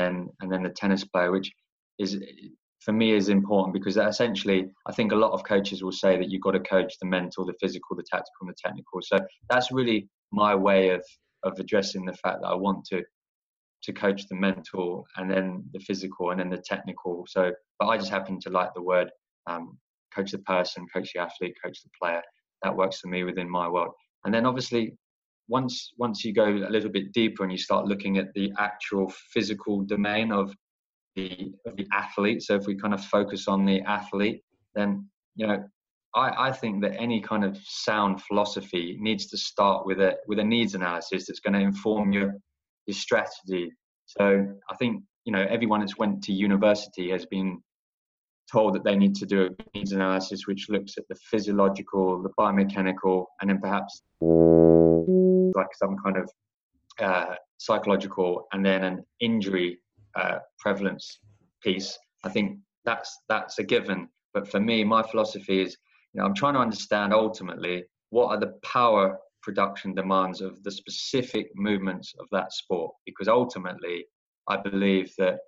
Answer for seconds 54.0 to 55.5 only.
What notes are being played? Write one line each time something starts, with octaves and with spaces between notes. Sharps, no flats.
E2
F#3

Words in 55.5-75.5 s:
like some kind of uh, psychological, and then an injury uh, prevalence piece. I think that's that's a given. But for me, my philosophy is you know, I'm trying to understand ultimately what are the power production demands of the specific movements of that sport because ultimately I believe that